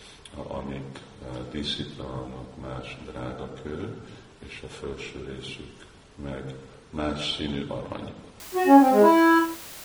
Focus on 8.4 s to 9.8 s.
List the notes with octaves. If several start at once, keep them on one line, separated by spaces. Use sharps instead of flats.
F#4
C#4
C4
G#3
E4